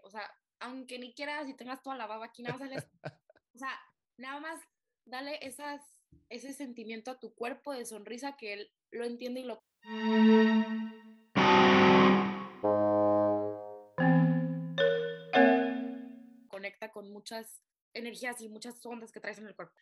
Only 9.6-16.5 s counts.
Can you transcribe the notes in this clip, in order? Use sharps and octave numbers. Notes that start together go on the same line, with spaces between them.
A3 A#5
G3 C4 F#4 G#4 G#5 A5
G#2
E3 B3 C4
A#4 C#5
A#3 C4 A#4 C#5 E5 F#5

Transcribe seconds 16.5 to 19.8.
conecta con muchas energías y muchas ondas que traes en el cuerpo.